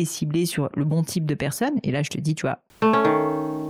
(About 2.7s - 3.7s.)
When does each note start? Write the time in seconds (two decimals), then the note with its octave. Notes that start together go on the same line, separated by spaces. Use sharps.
2.82 A3
2.93 C#4
3.05 D#3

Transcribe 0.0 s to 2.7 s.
est ciblée sur le bon type de personne, et là je te dis, tu vois,